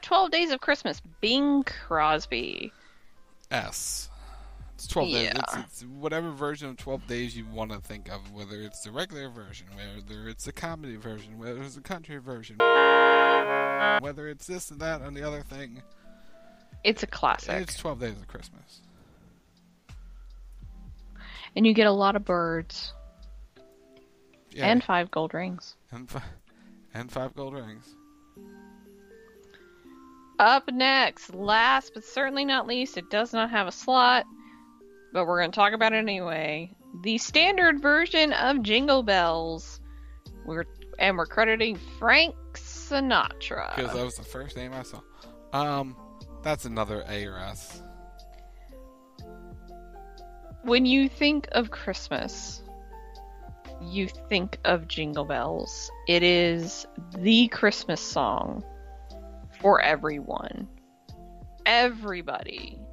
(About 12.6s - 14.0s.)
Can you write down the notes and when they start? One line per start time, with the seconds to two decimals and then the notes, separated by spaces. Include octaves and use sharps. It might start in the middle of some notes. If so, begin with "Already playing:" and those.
Already playing: G#3 F4 A#4
12.75 C#3
13.11 G#3
13.45 C#3
13.80 G#3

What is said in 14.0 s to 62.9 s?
whether it's this and that and the other thing. It's a classic, It's 12 days of Christmas. and you get a lot of birds Yeah. and five gold rings. and, fi- and five gold rings. Up next, last but certainly not least, it does not have a slot, but we're going to talk about it anyway. The standard version of Jingle Bells. We're and we're crediting Frank Sinatra. Because that was the first name I saw. Um, that's another A or S. When you think of Christmas, you think of Jingle Bells. It is the Christmas song for everyone. Everybody,